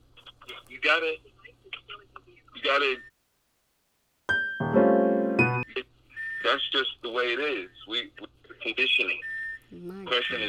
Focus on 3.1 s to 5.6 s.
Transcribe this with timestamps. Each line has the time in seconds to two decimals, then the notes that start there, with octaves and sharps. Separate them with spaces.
4.29 G6
4.60 D#1
4.73 G3 A3 C4 C#4 F4
5.39 B2 B3 D#7